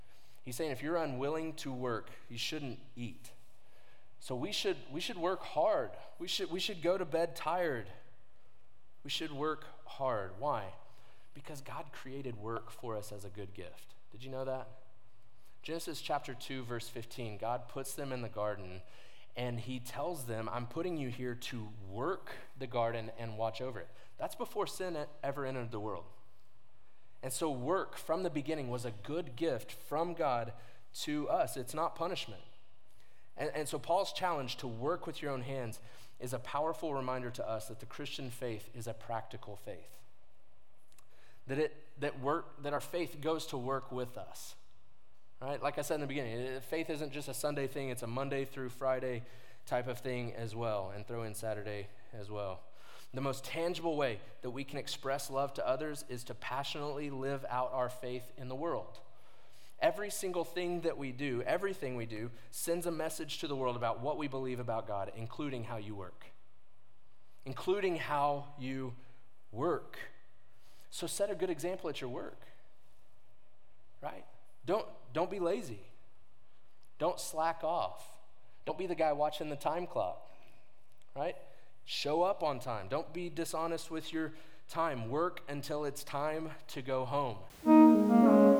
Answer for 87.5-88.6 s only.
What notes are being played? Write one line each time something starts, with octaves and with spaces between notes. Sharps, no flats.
A#3 D#4
G#3
A#3
C#4
G#3